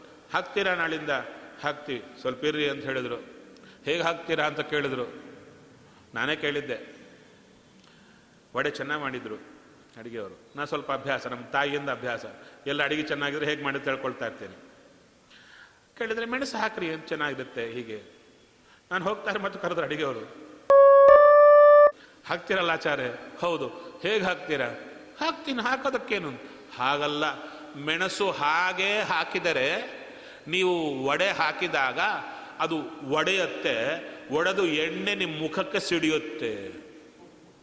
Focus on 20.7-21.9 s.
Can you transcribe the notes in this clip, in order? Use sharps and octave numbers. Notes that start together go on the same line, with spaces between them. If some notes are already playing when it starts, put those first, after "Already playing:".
Already playing: C#5
D5